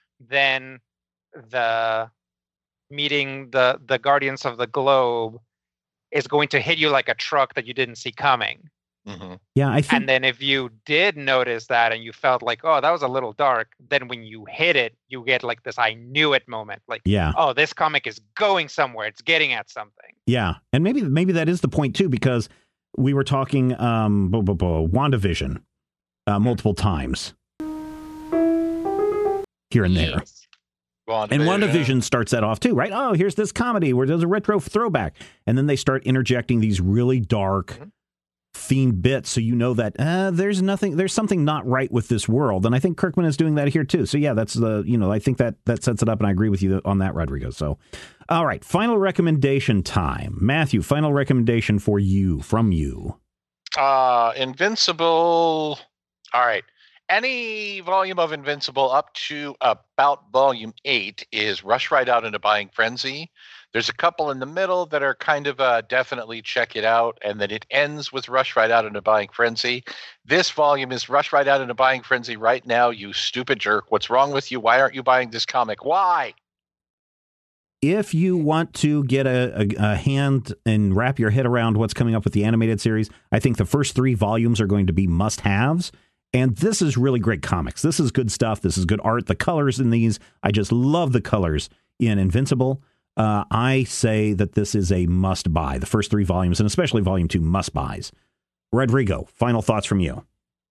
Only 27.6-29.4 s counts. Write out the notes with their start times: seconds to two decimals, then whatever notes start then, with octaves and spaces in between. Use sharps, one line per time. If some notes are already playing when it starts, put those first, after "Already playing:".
Already playing: D#4
28.32 E4
28.85 G4
28.99 G#4
29.12 G#4
29.25 G4